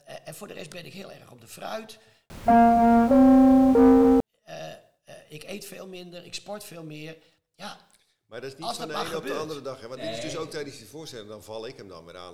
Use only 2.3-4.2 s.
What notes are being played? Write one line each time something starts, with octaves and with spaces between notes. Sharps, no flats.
A#3 F5
A#3
C4 C#5
C4 A#4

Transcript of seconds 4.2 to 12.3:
Eh, eh, ik eet veel minder, ik sport veel meer. Ja, Maar dat is niet Als van de ene op de andere dag. Hè? Want dit is dus ook tijdens die voorstelling, dan val ik hem dan weer aan